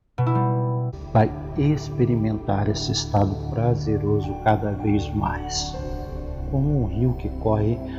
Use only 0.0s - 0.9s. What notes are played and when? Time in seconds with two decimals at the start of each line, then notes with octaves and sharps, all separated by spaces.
0.18 B2
0.26 E4
0.35 G3